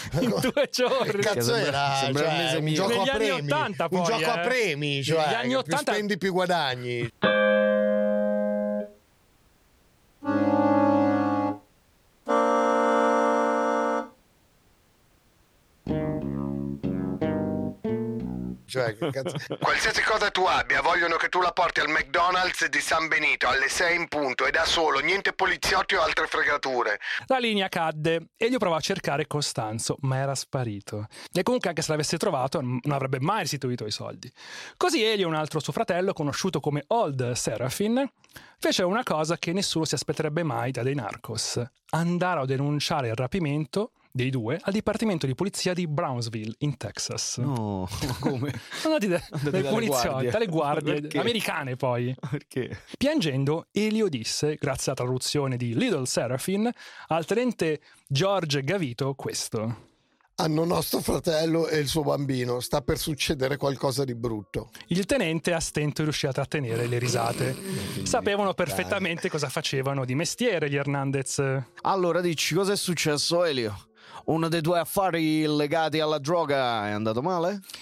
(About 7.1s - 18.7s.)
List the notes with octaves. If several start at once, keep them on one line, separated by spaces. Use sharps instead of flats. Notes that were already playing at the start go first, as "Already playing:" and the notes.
G#3 C5 D6
G#2 C#4 D4
A#3 C4 D4
G1 D2 D#3
C#2
C#2 F#2
G1 G2 B2 D#3
A#2 A3
B1